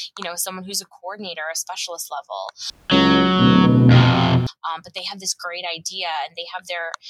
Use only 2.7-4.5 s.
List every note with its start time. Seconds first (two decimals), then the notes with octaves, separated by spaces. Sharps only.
2.91 C#2 F#3
3.39 D1 B2
3.91 F2 C3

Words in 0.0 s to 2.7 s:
you know someone who's a coordinator a specialist level